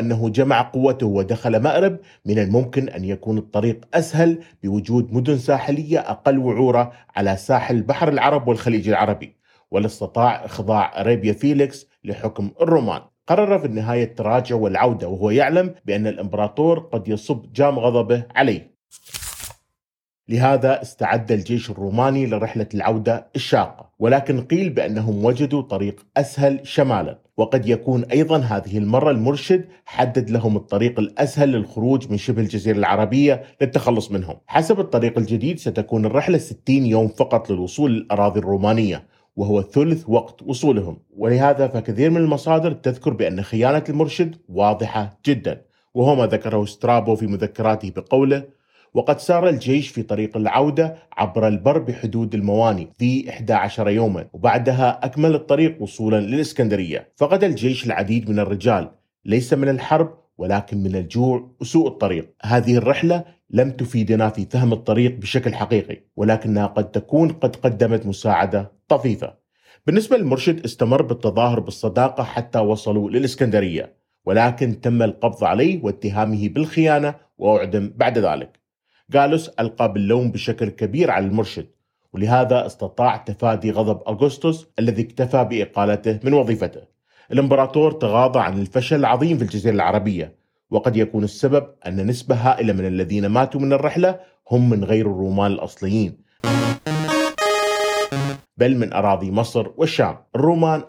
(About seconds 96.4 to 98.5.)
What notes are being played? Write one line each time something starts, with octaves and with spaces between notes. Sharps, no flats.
A#2 C#4
D#3
D#4 C#5
G#4 D#5
C#3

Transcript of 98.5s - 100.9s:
بل من أراضي مصر والشام. الرومان